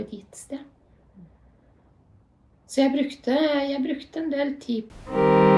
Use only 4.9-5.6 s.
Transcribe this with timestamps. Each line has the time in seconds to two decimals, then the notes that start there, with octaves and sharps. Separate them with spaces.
5.09 D#3 G3 C4 G4 A#4